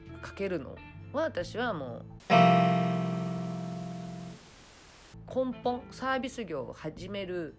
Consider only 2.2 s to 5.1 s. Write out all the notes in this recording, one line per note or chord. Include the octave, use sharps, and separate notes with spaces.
C2 F3 G3 A3 A#3